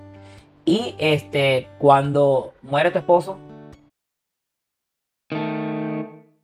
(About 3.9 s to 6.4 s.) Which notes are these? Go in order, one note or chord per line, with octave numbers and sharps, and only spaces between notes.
D#3 A3